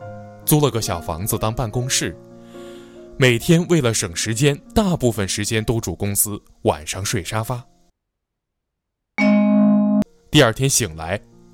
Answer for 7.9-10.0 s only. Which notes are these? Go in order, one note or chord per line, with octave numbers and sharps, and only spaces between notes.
G#3 C4 D#5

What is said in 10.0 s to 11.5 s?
第二天醒来，